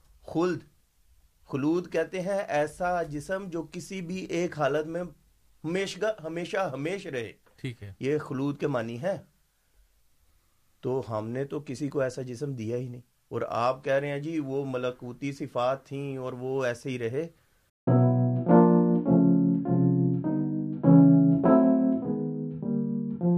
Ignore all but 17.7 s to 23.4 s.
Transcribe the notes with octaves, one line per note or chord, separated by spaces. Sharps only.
B2 F#3 B3 E4
F3 A#3 D4 F4
C#3 F3 A3 C#4
C3 F3 G#3 C#4 F4
D3 G3 B3 D#4
C#3 E3 G#3 C#4 E4
F#3 A3 C4 E4
D#3 G#3 B3
D3 G3 A#3
F3